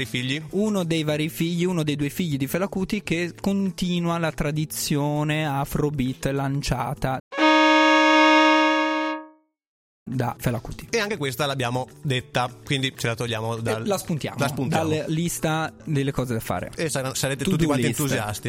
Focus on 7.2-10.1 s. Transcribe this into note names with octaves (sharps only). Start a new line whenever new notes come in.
D#4 C#5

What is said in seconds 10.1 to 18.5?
da Fela Cuti. E anche questa l'abbiamo detta, quindi ce la togliamo dal, la spuntiamo, la spuntiamo. dalla lista delle cose da fare. E sar- sarete tutti quanti entusiasti,